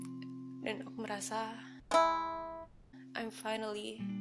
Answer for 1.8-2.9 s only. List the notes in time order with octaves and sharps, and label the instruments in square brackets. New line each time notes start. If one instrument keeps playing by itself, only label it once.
[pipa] G#3 E4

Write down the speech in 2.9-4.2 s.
I'm finally